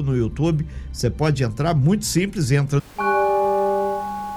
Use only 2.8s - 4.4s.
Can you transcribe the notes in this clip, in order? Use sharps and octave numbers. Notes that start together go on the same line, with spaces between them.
G3 G#5 C#6 F#6